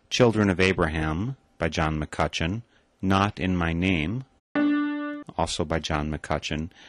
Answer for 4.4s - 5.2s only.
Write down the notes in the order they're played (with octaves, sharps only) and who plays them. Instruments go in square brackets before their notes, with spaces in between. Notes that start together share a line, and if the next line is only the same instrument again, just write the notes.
[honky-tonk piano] D4